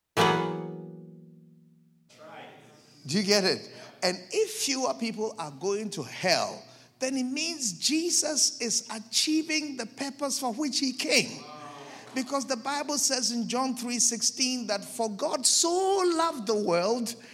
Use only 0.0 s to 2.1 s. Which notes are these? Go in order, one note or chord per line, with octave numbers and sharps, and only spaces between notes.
E3 F#3 A#3 B3 G#4 F#5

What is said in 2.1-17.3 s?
Right. Do you get it? And if fewer people are going to hell, then it means Jesus is achieving the purpose for which he came. Because the Bible says in John 3:16 that for God so loved the world,